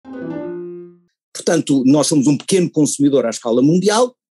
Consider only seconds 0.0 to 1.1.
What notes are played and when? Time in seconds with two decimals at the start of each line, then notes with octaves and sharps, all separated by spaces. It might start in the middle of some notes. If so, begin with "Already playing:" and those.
0.05 C4
0.13 B3
0.22 E3
0.30 D4
0.39 F3